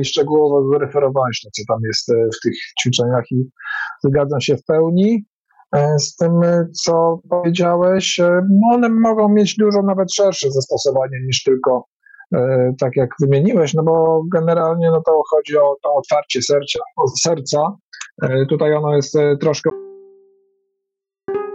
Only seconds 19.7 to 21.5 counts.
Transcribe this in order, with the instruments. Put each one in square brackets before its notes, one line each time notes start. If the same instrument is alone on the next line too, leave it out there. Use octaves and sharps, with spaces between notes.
[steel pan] G4
G4
G#4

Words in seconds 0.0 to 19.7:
szczegółowo zreferowałeś co tam jest e, w tych ćwiczeniach i zgadzam się w pełni e, z tym, co powiedziałeś. E, one mogą mieć dużo nawet szersze zastosowanie niż tylko tak jak wymieniłeś, no bo generalnie no to chodzi o to otwarcie serca, serca. Tutaj ono jest troszkę